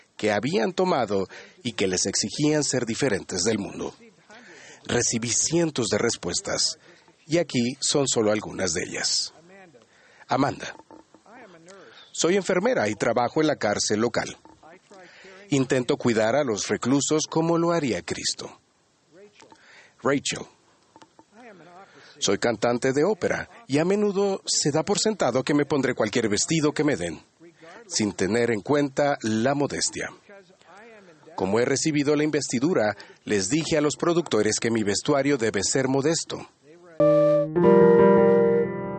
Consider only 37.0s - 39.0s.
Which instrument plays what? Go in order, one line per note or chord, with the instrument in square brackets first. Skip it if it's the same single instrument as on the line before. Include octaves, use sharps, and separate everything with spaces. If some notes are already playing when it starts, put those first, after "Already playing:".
Already playing: [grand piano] D#3 [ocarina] D5
[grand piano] F3
[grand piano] G3 [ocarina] A#4
[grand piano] F3
G3
G3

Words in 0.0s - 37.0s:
que habían tomado y que les exigían ser diferentes del mundo. Recibí cientos de respuestas y aquí son solo algunas de ellas. Amanda, soy enfermera y trabajo en la cárcel local. Intento cuidar a los reclusos como lo haría Cristo. Rachel. Soy cantante de ópera y a menudo se da por sentado que me pondré cualquier vestido que me den, sin tener en cuenta la modestia. Como he recibido la investidura, les dije a los productores que mi vestuario debe ser modesto.